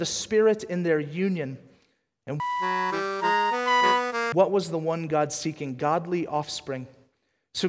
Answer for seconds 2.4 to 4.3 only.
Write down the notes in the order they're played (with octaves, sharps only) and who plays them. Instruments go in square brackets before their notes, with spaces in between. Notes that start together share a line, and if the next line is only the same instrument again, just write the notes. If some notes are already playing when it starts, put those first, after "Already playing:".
Already playing: [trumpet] B5
[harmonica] F#3
E3 G3
[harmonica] F3 G#3 [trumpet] A#5
[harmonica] B3
[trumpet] B5
[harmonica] F#3 G#3 B3
A#3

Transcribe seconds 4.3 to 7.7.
what was the one God seeking? Godly offspring. So